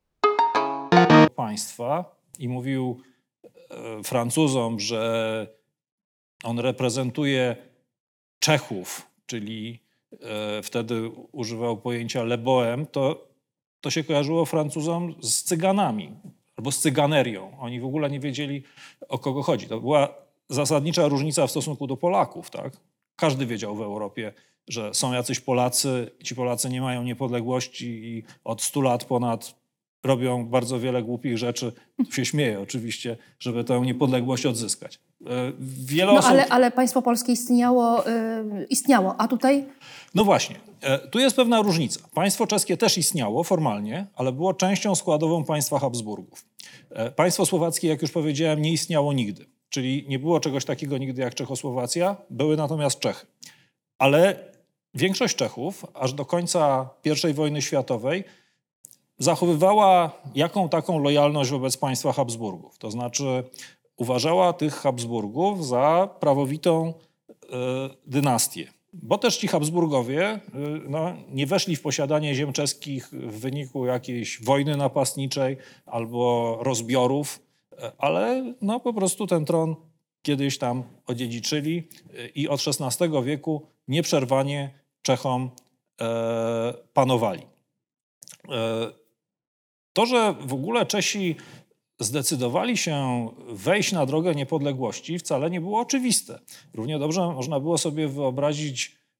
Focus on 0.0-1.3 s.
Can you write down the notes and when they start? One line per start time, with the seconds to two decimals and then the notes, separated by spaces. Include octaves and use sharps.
0.24 G#4
0.39 A#5
0.55 C#3 C#4 E4
0.92 F3 A#4 F#5
1.10 D#3 F3 A#3 D#4